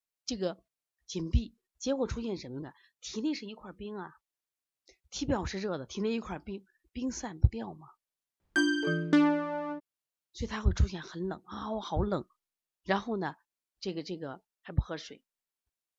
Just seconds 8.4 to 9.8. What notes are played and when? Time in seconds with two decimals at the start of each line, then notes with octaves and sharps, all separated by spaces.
8.56 D4 F4 G6
8.83 E3 F4 A4
9.13 D4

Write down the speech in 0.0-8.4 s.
这个紧闭，结果出现什么呢？体内是一块冰啊，体表是热的，体内一块冰，冰散不掉嘛，